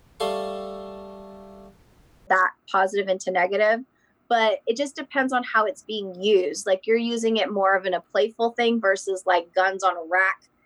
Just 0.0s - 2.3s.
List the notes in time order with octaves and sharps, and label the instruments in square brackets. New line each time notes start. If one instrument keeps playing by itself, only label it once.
[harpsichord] G3 A3 A4 F5 C6 C#6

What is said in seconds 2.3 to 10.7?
that positive into negative, but it just depends on how it's being used. Like you're using it more of in a playful thing versus like guns on a rack